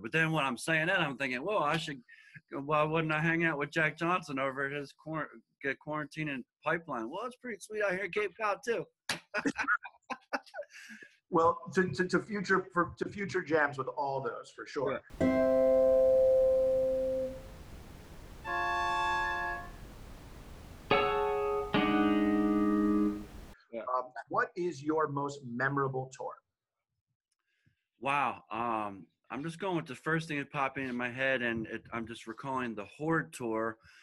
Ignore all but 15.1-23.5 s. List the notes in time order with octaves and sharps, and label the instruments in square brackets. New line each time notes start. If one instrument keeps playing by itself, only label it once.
[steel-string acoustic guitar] C4 C5 E5
[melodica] F4 C#5 [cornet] A5
[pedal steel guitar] G#4 C#5 F#5 A5 E6
G#3 D4 D#4 F#5